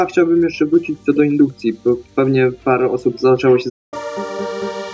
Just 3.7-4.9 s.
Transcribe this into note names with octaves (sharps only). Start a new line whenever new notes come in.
D4 A#4 D5
G3
G3
G3